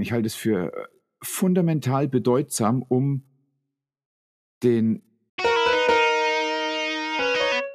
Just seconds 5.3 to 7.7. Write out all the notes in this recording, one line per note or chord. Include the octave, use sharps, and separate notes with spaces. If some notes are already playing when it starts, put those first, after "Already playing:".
F#4
A#4
E4
B4
D#4
D#4 A#4
C#4 B4
D#4
C#5
B3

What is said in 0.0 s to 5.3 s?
Ich halte es für fundamental bedeutsam, um den,